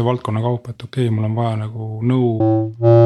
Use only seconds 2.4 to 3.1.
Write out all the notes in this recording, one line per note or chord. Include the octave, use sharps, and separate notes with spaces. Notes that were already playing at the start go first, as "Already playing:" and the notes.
Already playing: A2
A#2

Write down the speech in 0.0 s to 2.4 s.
valdkonna kaupa, et okei okay,, mul on vaja nagu nõu